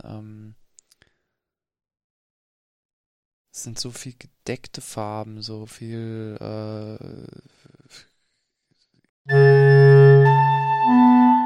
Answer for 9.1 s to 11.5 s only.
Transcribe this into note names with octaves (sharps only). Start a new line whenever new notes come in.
C#3 A6
A5
B3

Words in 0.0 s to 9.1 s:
Ähm, es sind so viel gedeckte Farben, so viel äh,